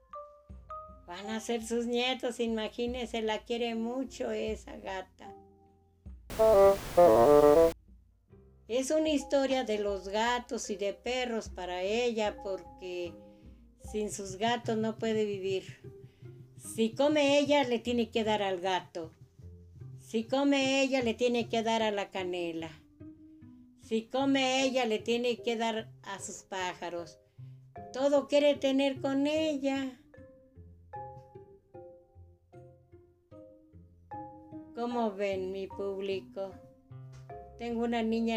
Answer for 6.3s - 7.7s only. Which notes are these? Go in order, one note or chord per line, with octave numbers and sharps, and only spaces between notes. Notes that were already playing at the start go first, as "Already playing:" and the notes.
A3
G3
F3
A2
A#2
D3
D3
E3